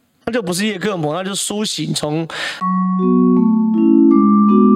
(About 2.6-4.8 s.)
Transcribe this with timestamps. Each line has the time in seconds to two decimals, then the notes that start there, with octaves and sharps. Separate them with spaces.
2.61 F#3 C#6
2.99 B3 F#4
3.37 A3
3.74 C#4 E4
4.11 G#3 D6
4.48 B3 D4 F#4